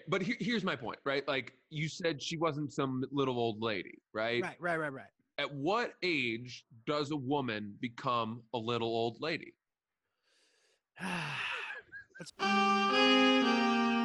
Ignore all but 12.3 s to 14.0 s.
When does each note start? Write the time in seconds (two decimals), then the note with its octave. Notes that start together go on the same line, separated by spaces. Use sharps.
12.40 G#3 G4
12.92 C4 G#4
13.44 A#3 G4